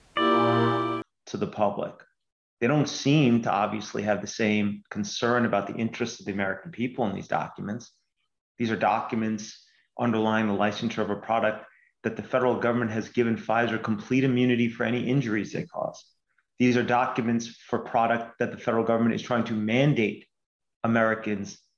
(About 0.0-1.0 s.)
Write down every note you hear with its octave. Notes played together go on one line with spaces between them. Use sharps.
A#2 E4 G4 D5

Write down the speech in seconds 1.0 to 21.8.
to the public. They don't seem to obviously have the same concern about the interests of the American people in these documents. These are documents underlying the licensure of a product that the federal government has given Pfizer complete immunity for any injuries they cause. These are documents for product that the federal government is trying to mandate Americans